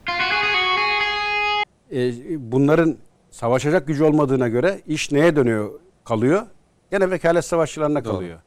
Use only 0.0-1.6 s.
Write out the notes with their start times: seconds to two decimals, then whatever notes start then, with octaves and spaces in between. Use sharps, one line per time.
0.08 F4
0.20 F#4
0.32 G#4
0.43 G#4
0.54 F#4
0.78 G#4
1.01 G#4